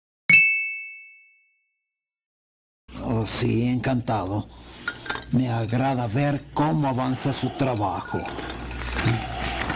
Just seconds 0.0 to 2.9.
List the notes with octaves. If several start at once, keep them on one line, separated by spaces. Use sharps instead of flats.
C#7 E7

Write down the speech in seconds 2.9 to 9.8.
Oh, sí, encantado. Me agrada ver cómo avanza su trabajo.